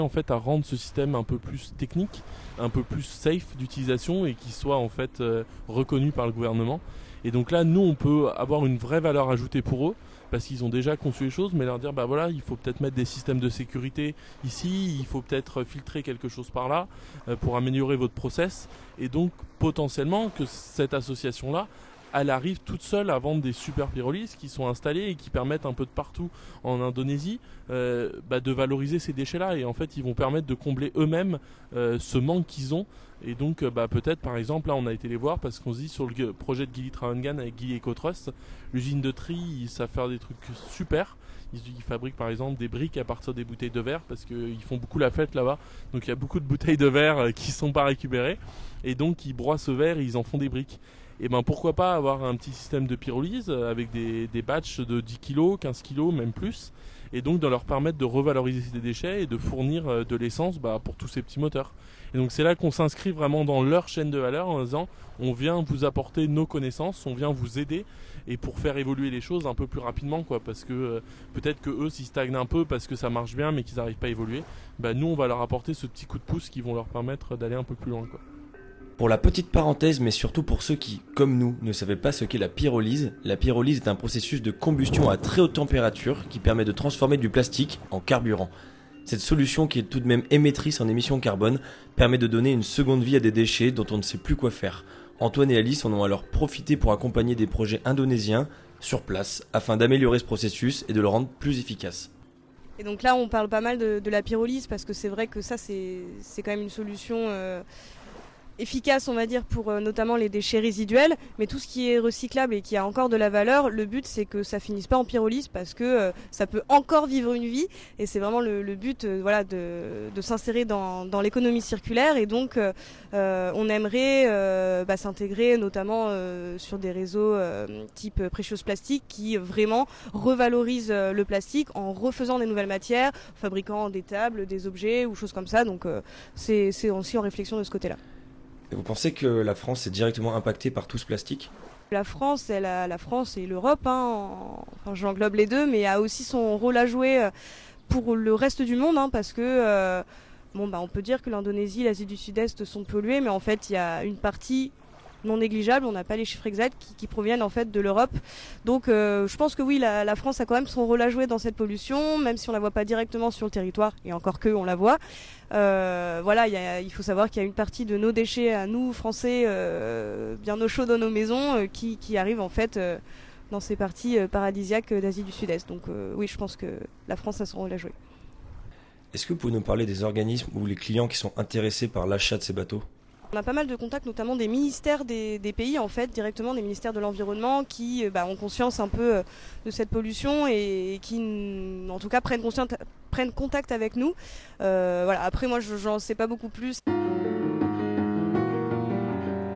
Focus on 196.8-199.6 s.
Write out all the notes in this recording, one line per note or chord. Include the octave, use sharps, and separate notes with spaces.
G#2 F4
F#3
A3
D#3
G#2
G#3
G#2
E3
A#2 F#4
A#3
A#2
G3
F#2
G3